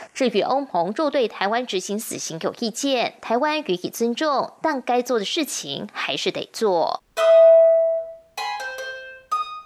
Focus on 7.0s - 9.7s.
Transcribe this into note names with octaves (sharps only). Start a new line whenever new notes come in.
B4 E5 C6 D#6
G#5 B5 C6
C5
C5
D#6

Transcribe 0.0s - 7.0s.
至于欧盟若对台湾执行死刑有意见，台湾予以尊重，但该做的事情还是得做。